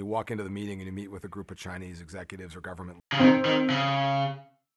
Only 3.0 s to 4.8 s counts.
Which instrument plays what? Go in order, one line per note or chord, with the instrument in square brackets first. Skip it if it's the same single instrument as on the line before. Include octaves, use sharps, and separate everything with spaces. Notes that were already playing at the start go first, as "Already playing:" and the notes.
[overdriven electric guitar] C#3
[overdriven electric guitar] D#3 [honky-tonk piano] C4
[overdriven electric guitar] D#3
C#3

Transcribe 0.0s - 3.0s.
you walk into the meeting and you meet with a group of Chinese executives or government